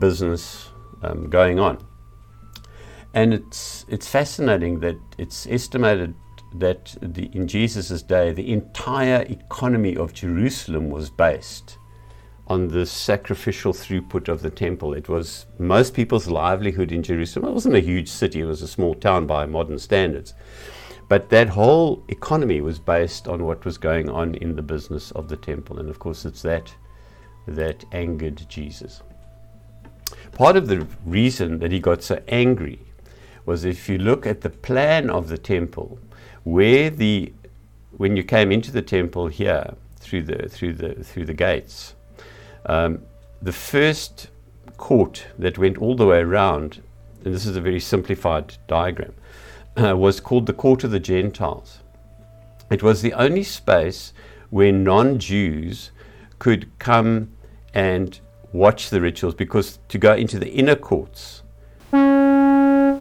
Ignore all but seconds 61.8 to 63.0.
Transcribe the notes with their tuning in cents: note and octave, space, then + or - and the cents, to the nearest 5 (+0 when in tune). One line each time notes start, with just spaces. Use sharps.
C#4 -5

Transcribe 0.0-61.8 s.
business um, going on. And it's, it's fascinating that it's estimated that the, in Jesus' day, the entire economy of Jerusalem was based on the sacrificial throughput of the temple. It was most people's livelihood in Jerusalem. It wasn't a huge city, it was a small town by modern standards. But that whole economy was based on what was going on in the business of the temple. And of course, it's that that angered Jesus. Part of the reason that he got so angry was if you look at the plan of the temple, where the when you came into the temple here through the through the through the gates, um, the first court that went all the way around, and this is a very simplified diagram, uh, was called the Court of the Gentiles. It was the only space where non Jews could come and watch the rituals because to go into the inner courts,